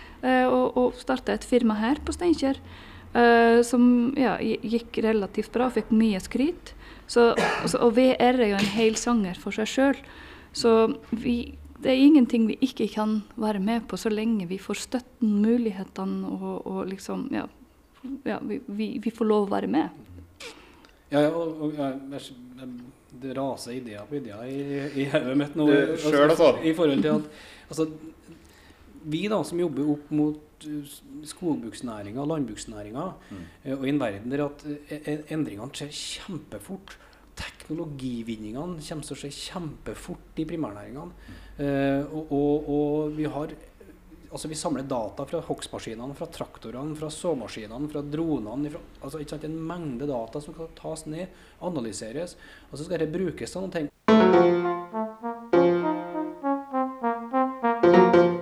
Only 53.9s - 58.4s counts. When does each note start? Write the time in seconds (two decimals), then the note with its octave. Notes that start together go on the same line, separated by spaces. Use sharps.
54.08 A3
54.20 F#3
54.33 F3 F#4
54.64 F4
54.94 A3
55.23 A#3
55.53 F3 C#4
55.83 D#4
56.13 D#4
56.44 C#4
56.73 C4
57.03 A#3
57.33 C4
57.63 A#3
57.83 F3
57.93 F#3 A#3
58.13 F3